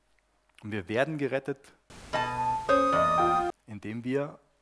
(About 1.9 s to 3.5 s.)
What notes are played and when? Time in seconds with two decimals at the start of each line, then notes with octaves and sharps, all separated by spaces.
2.13 B2 D#5 A5
2.69 C#4 C5 C#5 D#6
2.92 E2 D5 D#5
3.18 F4 G5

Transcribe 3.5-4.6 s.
indem wir